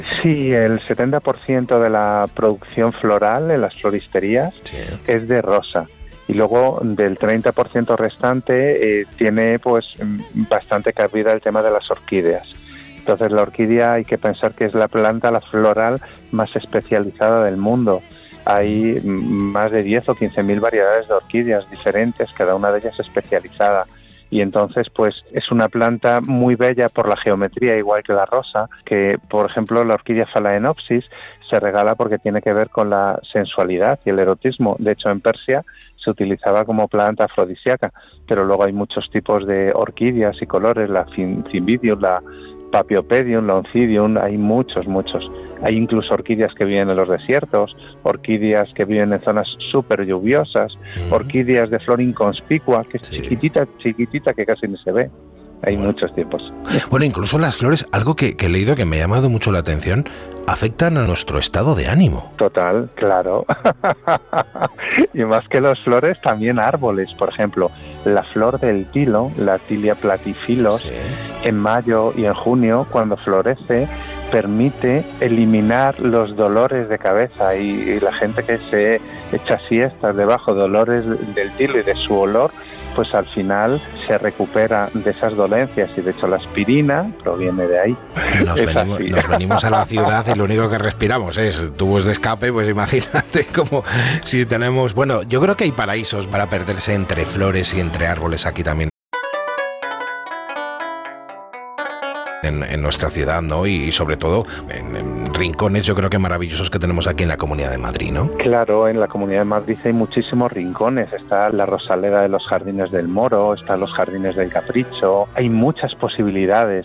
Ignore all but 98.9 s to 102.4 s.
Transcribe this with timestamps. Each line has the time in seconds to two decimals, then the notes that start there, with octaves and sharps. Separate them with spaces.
99.13 B4
99.23 C#5
99.33 G3 D5
99.48 B4
99.58 B3 C#5
99.82 C#3 B4
99.91 A4
100.00 B4
100.07 C#3
100.26 F#4
100.31 F#3 E4
100.49 C#4
100.56 B3 D4
100.80 C#3 E4
101.05 C#3
101.29 G3
101.53 B3
101.78 B2 D4
101.85 C#4
101.90 D4
102.02 B2 C#4
102.14 D4
102.26 F#3 C#4